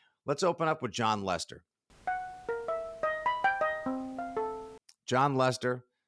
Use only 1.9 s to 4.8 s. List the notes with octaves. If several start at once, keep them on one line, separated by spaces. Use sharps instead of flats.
F#5
A#4
E5
D#5
B5
G5
D#5
C4
F5
A4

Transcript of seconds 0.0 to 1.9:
Let's open up with Jon Lester.